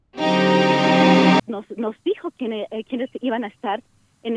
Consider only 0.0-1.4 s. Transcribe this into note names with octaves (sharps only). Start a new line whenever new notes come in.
D3 F#3 C4 D#4 G4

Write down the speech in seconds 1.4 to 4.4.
nos, nos dijo quiénes, eh, quiénes iban a estar en